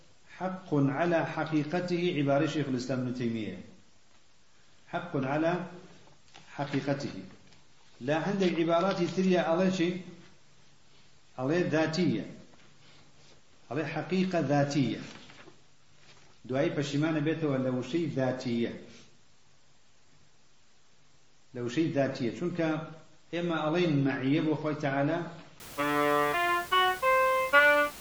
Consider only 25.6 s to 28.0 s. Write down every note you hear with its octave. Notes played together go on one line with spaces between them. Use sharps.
D3
F4
F#4
C5
D4